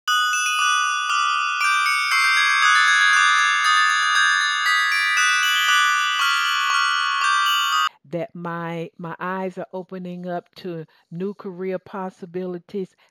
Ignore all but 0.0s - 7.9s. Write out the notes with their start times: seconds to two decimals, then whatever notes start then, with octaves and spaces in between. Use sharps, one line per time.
0.08 D#6 F#6 F#7
0.33 E7
0.46 D#7
0.59 D6 F#6
1.10 D6 F6
1.61 D6 G6 D7
1.86 C#7
2.11 C#6 E6 G6 C7
2.24 G6
2.37 G#6
2.50 G6
2.62 D#6 F#6 G#6
2.75 A6
2.88 G#6
3.01 G#6
3.13 D6 F#6 G6
3.39 G#6
3.64 D#6 G6 A6
3.77 A6
3.90 G#6
4.03 G6
4.15 D#6 G6 G#6
4.41 A6
4.66 D#6 G6 B6
4.92 D7
5.17 D#6 F#6 E7
5.30 E7
5.43 F#7
5.55 G7
5.68 D6 F#6 F#7
6.19 C#6 F6 F#7
6.45 F#7
6.70 C#6 F6
7.21 D6 G6
7.46 F#7
7.72 D#6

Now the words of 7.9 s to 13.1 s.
that my my eyes are opening up to new career possibilities.